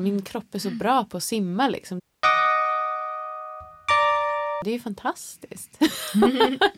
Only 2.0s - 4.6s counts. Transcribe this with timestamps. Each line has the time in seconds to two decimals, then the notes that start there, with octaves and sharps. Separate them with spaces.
2.23 D#5 F#5 D6 D#6
3.89 D5 A#5 D6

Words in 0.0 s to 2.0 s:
Min kropp är så bra på att simma liksom.